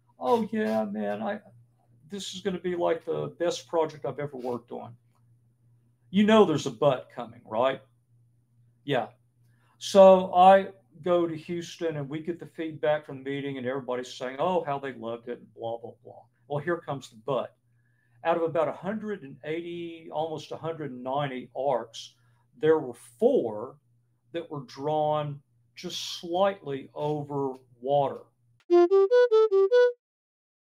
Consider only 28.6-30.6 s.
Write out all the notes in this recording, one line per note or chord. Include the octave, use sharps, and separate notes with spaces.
F4
G4
B4
A4
G4
B4